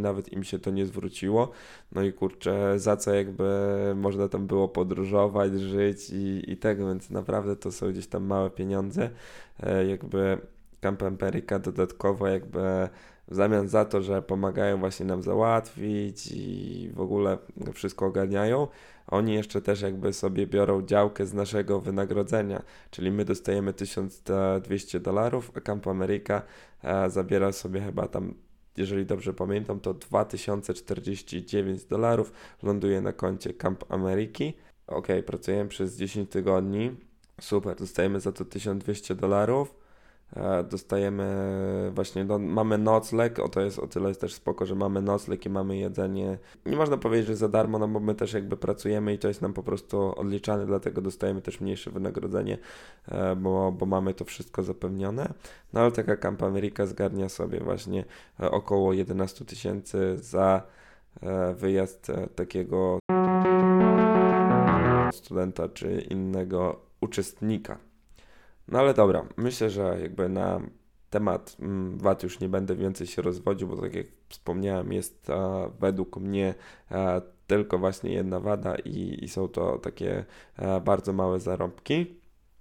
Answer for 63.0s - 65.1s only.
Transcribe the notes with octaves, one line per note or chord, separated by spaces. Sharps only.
F#3
F#3
F#3
F#3
A3
A3
F#3
F#3
B2
E2
B2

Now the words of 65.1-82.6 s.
studenta czy innego uczestnika. No ale dobra, myślę, że jakby na temat mm, VAT już nie będę więcej się rozwodził, bo tak jak wspomniałem, jest a, według mnie a, tylko właśnie jedna wada i, i są to takie a, bardzo małe zarobki.